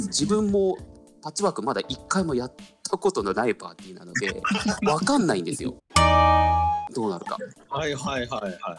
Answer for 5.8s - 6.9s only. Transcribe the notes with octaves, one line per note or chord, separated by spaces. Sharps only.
E2 D#4 D5 G#5